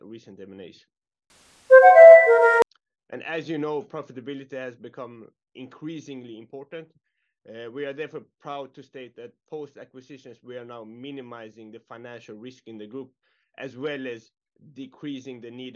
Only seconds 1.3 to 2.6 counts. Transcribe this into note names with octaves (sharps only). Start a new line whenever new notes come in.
C5
F#5
E5
A#4
A#4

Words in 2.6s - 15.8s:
As you know, profitability has become increasingly important. Uh, we are therefore proud to state that post-acquisitions, we are now minimizing the financial risk in the group, as well as decreasing the need